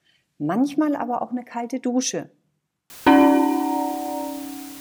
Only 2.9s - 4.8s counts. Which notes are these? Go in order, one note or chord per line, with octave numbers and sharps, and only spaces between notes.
C#4 D#4 D5 F#5 A#5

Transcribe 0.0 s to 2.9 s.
manchmal aber auch eine kalte Dusche.